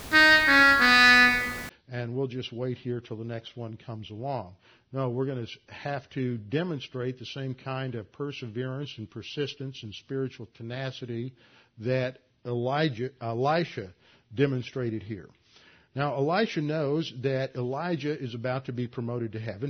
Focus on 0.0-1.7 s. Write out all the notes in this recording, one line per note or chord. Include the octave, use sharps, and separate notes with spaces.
D#4
C#4
B3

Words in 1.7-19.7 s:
and we'll just wait here till the next one comes along. No, we're going to have to demonstrate the same kind of perseverance and persistence and spiritual tenacity that Elijah, Elisha demonstrated here. Now, Elisha knows that Elijah is about to be promoted to heaven.